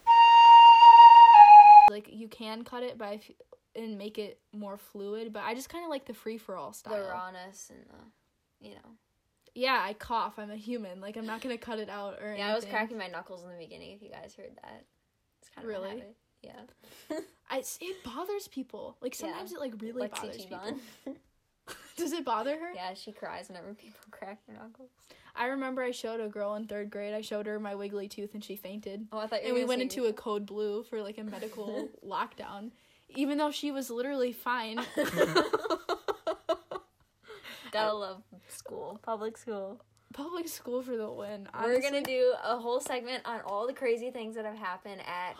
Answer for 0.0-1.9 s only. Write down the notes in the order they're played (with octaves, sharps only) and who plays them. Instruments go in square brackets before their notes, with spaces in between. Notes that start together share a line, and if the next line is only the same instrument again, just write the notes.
[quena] A#5
G#5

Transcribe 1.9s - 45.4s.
Like you can cut it by f- and make it more fluid, but I just kind of like the free for all style. the rawness and the, you know. Yeah, I cough. I'm a human. Like I'm not going to cut it out or Yeah, I was cracking my knuckles in the beginning. If you guys heard that, it's kind of Really? Yeah, I, it bothers people. Like sometimes it like really Lexi bothers people. Does it bother her? yeah, she cries whenever people crack their knuckles. I remember I showed a girl in third grade. I showed her my wiggly tooth and she fainted. Oh, I thought you And we went into a code blue for like a medical lockdown, even though she was literally fine. Gotta love school, public school. Public school for the win. We're gonna do a whole segment on all the crazy things that have happened at